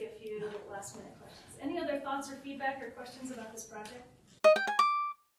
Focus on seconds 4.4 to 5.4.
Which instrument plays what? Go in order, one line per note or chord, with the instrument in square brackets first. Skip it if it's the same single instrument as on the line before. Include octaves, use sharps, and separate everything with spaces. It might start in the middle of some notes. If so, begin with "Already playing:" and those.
[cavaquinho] D#5
G5
G#5
D6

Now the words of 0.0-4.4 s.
a few last minute questions. Any other thoughts or feedback or questions about this project?